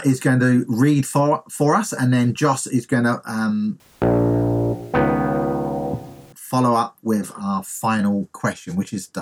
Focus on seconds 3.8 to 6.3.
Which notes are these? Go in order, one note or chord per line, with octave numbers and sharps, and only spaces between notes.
A#1
C#2 D#3 B3